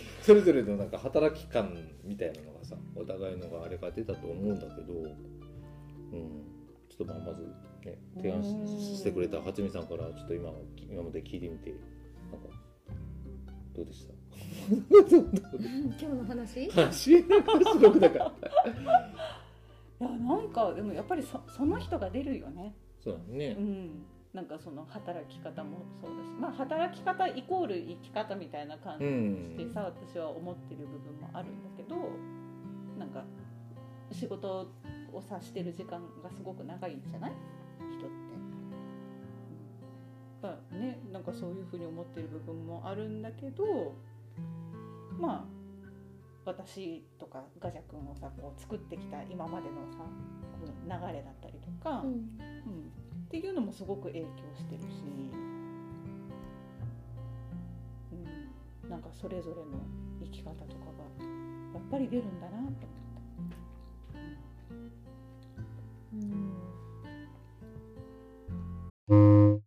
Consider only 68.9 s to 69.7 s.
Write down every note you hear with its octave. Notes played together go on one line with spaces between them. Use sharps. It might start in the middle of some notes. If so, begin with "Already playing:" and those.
G#2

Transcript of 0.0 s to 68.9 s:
それぞれのなんか働き感みたいなのがさお互いのがあれが出たと思うんだけど、うん、ちょっとまあまず、ね、提案うんししてくれた初見さんからちょっと今今まで聞いてみてなんかどうでした？今日の話？話？なんかすごくなんかいやなんかでもやっぱりそその人が出るよね。そうだね。う、ん。なんかその働き方もそうだし。まあ働き方イコール生き方みたいな感うじんでさ、私は思ってる部分もあるんだけどなんか仕事をさしてる時間がすごく長いんじゃない？人って。だからねなんかそういうふうに思ってる部分もあるんだけどまあ私とかガジャ君をさこう作ってきた今までのさこの流れだったりとか、うんうん、っていうのもすごく影響してるし、うん、なんかそれぞれの生き方とかがやっぱり出るんだなと思った。うん